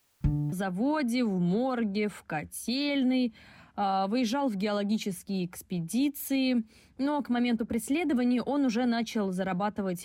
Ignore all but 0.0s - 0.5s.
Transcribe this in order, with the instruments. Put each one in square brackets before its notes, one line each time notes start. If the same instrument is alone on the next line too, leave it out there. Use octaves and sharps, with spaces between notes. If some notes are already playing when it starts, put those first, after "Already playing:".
[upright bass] D3